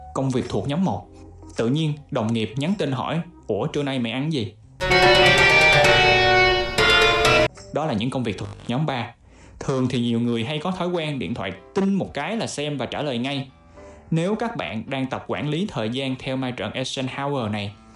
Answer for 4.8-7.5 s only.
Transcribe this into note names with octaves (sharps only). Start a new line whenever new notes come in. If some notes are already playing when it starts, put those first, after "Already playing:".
F#3
F3 F#4
G3
F#4
F#3
F3 G4
F3 G4
D#3
D#3
D3
A#2 F#4
A2 F4
A2
A#2
B2 E4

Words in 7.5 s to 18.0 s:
Đó là những công việc thuộc nhóm 3 thường thì nhiều người hay có thói quen điện thoại tin một cái là xem và trả lời ngay. Nếu các bạn đang tập quản lý thời gian theo mai trận Eisenhower này,